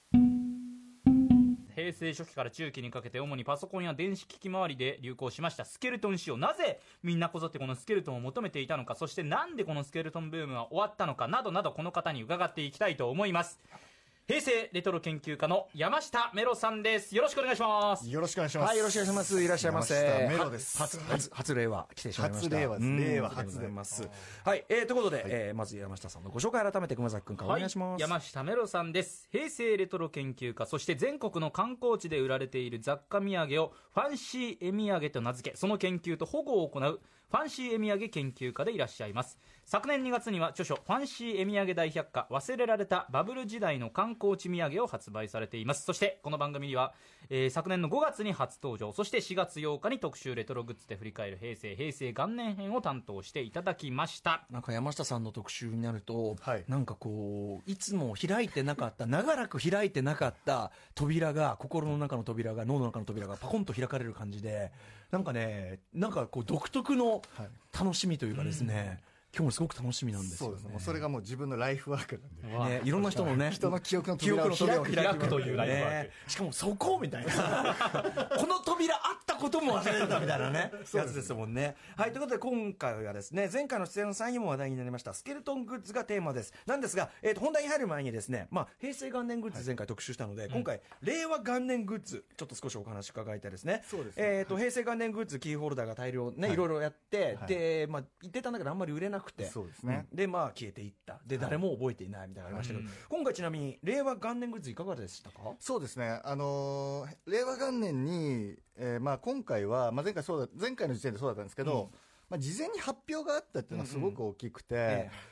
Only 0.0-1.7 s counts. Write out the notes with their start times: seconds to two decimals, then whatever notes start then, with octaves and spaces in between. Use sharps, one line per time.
0.14 B3
1.07 C4
1.30 B3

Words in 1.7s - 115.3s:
平成初期から中期にかけて主にパソコンや電子機器周りで流行しました。スケルトン仕様なぜみんなこぞってこのスケルトンを求めていたのかそしてなんでこのスケルトンブームは終わったのかなどなどこの方に伺っていきたいと思います平成レトロ研究家の山下メロさんです。よろしくお願いします。よろしくお願いします。はいよろしくお願いします。いらっしゃいませ。メロです。初初初令和来てしまいました。初令和です。うん令和初でます。はい、えー、ということで、えーまず山下さんのご紹介改めて熊崎君からお願いします、山下メロさんです。平成レトロ研究家そして全国の観光地で売られている雑貨土産をファンシー絵土産と名付けその研究と保護を行うファンシー絵土産研究家でいらっしゃいます。昨年2月には著書「ファンシー絵土産大百科忘れられたバブル時代の観光地土産」を発売されています。そしてこの番組には、えー昨年の5月に初登場そして4月8日に特集レトログッズで振り返る平成平成元年編を担当していただきました。なんか山下さんの特集になると、はい。なんかこういつも開いてなかった長らく開いてなかった扉が心の中の扉が脳の中の扉がパコンと開かれる感じでなんかねなんかこう独特のはい。楽しみというかですね、今日もすごく楽しみなんですよね。そうですね。もうそれがもう自分のライフワークなんで。ね、いろんな人のね人の記憶の記憶扉をの扉を開く開くというライフワーク。ね。しかもそこみたいな。この扉あったことも忘れてたみたいなね。やつですもんね。はいということで今回はですね前回の出演の際にも話題になりましたスケルトングッズがテーマです。なんですが、えーと本題に入る前にですね、まあ、平成元年グッズ前回特集したので、今回令和元年グッズちょっと少しお話伺いたいですね。そうですね。えーと平成元年グッズキーホルダーが大量ね、い、ろいろやって、はい。で、まあ、言ってたんだけどあんまり売れなくて。そうですね。でまあ消えていった。で誰も覚えていないみたいなのがありましたけど、今回ちなみに令和元年グッズいかがでしたか？そうですね。あのー令和元年に、えーまあ今回は、まあ前回そうだ、前回の時点でそうだったんですけど、まあ事前に発表があったっていうのはすごく大きくて、え